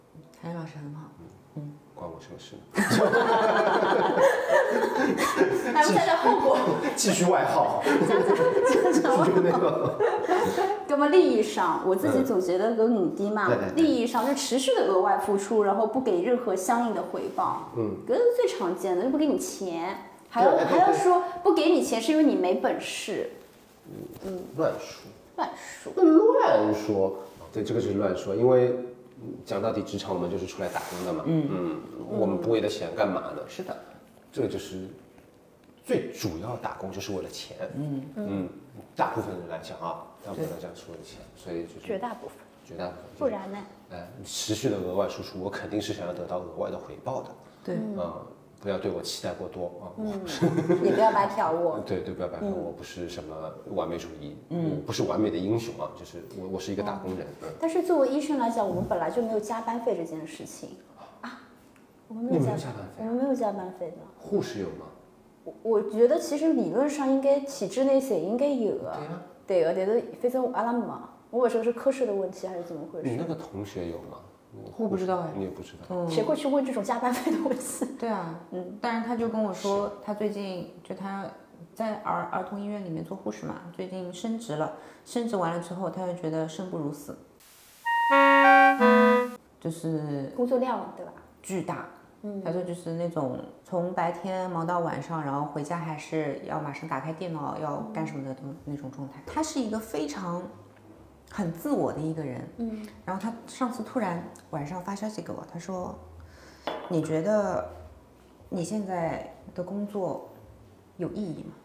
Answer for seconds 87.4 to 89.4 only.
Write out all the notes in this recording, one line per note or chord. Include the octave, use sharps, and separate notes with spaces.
A#5
C#4
G5
A3 B3